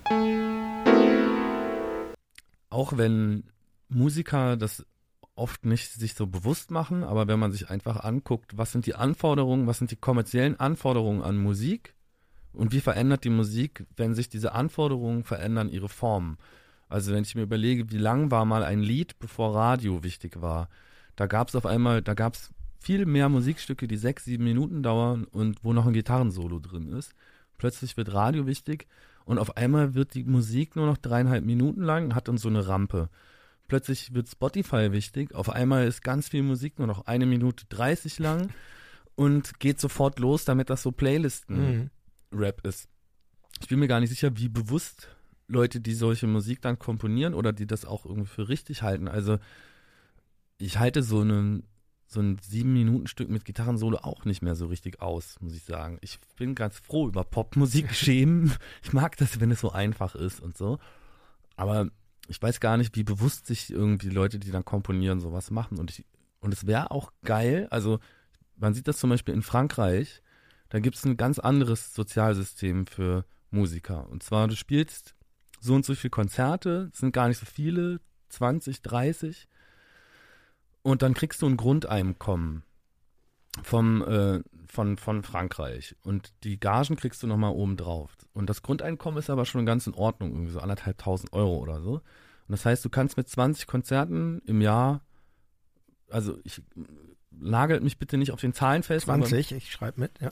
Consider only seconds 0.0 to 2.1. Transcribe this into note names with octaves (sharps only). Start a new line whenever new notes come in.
A3 G#5
A3 B3 C4 E4 F#4 A#4